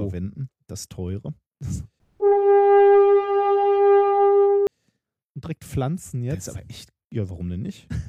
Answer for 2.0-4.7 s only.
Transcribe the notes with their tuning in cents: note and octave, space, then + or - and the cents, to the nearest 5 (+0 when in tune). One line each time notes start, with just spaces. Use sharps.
G4 +40